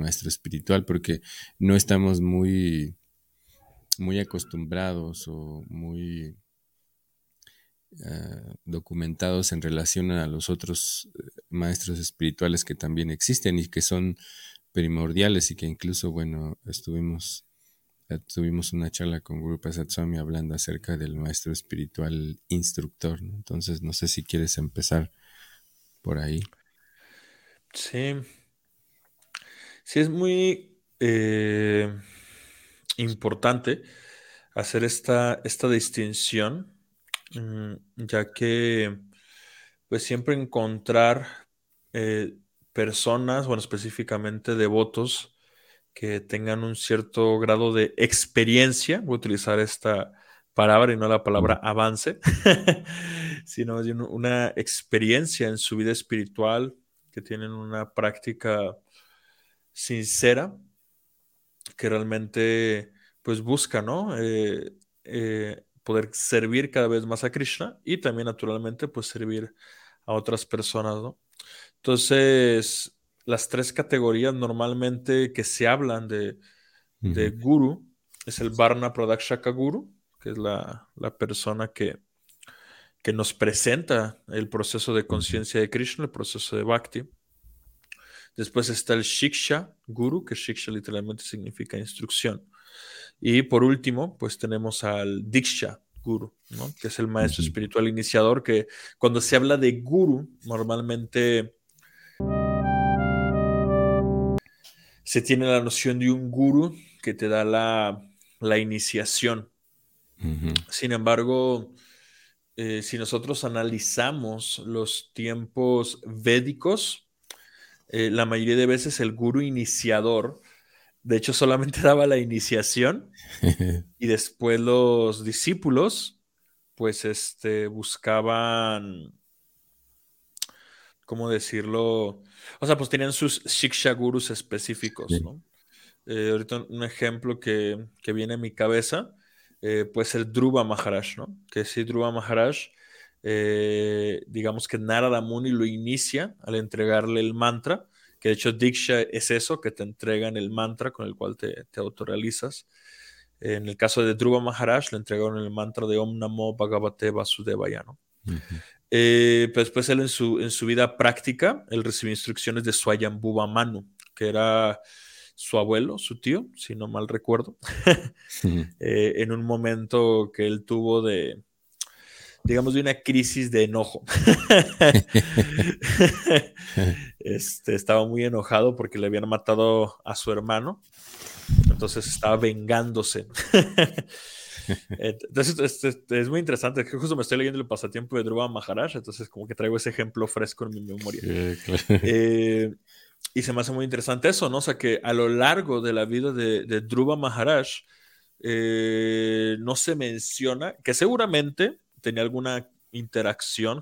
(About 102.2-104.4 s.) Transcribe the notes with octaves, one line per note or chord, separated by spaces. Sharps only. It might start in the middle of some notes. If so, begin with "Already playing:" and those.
Already playing: D2 C3 G3
D#5
G5
F5
D#5
D5